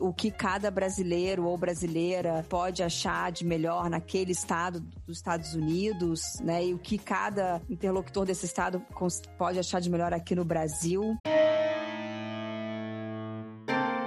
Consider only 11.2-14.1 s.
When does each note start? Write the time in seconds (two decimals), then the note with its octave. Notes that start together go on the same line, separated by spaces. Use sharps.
11.25 A2 D#4
13.68 A#3 C4 A4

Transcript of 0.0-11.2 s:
o que cada brasileiro ou brasileira pode achar de melhor naquele estado dos Estados Unidos, né? E o que cada interlocutor desse estado pode achar de melhor aqui no Brasil.